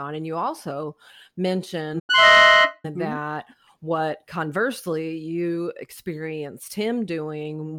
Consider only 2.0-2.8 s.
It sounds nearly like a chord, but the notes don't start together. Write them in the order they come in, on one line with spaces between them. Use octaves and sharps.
F#6 C6 E5 D#5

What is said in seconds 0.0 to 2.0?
on. And you also mentioned